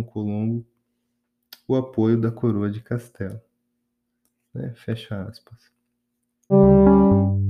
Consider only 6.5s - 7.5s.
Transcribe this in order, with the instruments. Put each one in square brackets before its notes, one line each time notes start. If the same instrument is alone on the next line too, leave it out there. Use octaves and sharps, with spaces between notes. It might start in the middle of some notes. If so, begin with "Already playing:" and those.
Already playing: [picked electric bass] C#3 [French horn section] G3
[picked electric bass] D2
C#4
G2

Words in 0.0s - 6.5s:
Colombo o apoio da coroa de Castelo. Né? Fecha aspas.